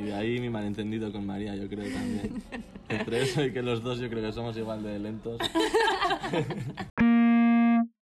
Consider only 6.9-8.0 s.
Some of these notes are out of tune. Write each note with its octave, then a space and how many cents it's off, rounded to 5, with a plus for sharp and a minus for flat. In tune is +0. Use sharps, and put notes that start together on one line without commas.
A#3 +5